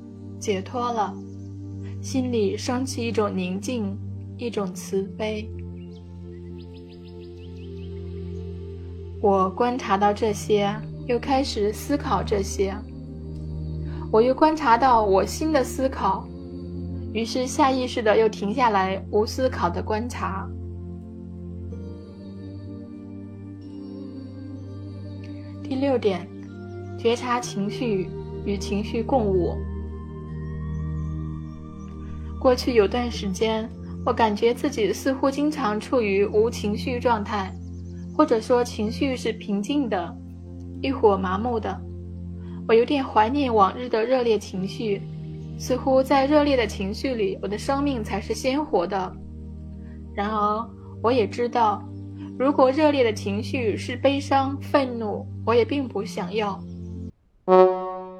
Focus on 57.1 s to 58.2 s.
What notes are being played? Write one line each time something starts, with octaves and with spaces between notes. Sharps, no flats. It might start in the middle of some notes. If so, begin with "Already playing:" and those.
F#3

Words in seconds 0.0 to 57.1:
解脱了，心里升起一种宁静，一种慈悲。我观察到这些，又开始思考这些。我又观察到我新的思考，于是下意识的又停下来，无思考的观察。六点，觉察情绪与情绪共舞。过去有段时间，我感觉自己似乎经常处于无情绪状态。或者说情绪是平静的，一伙麻木的。我有点怀念往日的热烈情绪，似乎在热烈的情绪里，我的生命才是鲜活的。然而，我也知道，如果热烈的情绪是悲伤、愤怒，我也并不想要。